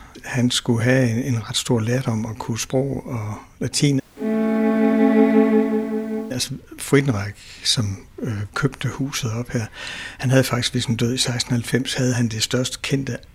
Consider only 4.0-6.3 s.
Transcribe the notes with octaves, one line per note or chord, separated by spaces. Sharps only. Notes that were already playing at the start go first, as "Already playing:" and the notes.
A3 C#4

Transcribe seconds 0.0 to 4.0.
Han skulle have en, en ret stor lærdom at kunne sprog og latin.